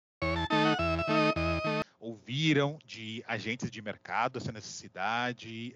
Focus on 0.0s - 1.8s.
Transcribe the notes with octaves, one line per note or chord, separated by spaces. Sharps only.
E2 C#5
A5
D#3 A3 D#4 A5
F#5
E2 E5
E5
D#3 A3 D#4
D#5
E2 D#5
D#3 A3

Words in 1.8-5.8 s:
ouviram de agentes de mercado essa necessidade?